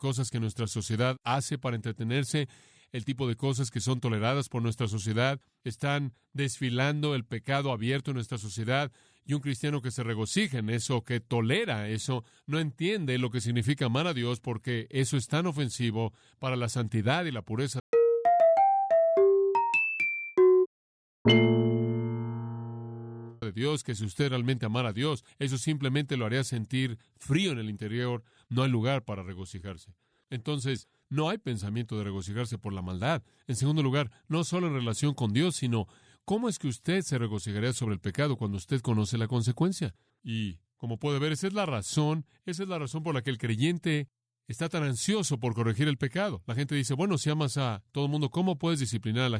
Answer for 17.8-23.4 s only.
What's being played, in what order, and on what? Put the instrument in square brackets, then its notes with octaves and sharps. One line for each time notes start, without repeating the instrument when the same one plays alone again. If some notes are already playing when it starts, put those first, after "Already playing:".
[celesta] A#4
F5
E5
G5
E5
G4
A#5
E7
D7
F#4
[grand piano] A#2 A3 C7 F#7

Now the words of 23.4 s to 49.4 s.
de Dios que si usted realmente amara a Dios, eso simplemente lo haría sentir frío en el interior, no hay lugar para regocijarse. Entonces, no hay pensamiento de regocijarse por la maldad. En segundo lugar, no solo en relación con Dios, sino cómo es que usted se regocijaría sobre el pecado cuando usted conoce la consecuencia. Y, como puede ver, esa es la razón, esa es la razón por la que el creyente está tan ansioso por corregir el pecado. La gente dice, bueno, si amas a todo el mundo, ¿cómo puedes disciplinar a la